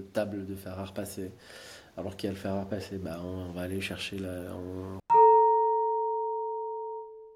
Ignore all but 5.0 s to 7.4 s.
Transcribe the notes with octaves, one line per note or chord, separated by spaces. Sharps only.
A4 A#5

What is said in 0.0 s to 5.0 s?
table de fer à repasser. Alors qu'il y a le fer à repasser, bah, on, va aller chercher, la, on